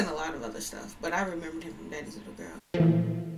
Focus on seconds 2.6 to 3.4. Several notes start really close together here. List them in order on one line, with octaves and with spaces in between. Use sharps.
F3 A3 E3 A#2